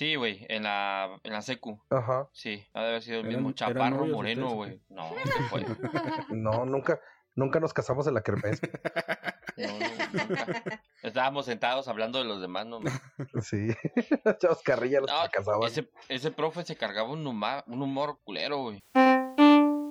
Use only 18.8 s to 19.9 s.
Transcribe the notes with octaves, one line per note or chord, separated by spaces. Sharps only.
C4
D4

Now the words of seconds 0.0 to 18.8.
Sí, güey, en la, en la secu. Ajá. Sí, ha de haber sido el mismo. eran Chaparro moreno, güey. No, no fue. No, nunca, nunca nos casamos en la kermés. No, nunca. Estábamos sentados hablando de los demás, no. Sí. Chavos carrilla los No, ese, ese profe se cargaba un, huma- un humor culero, güey.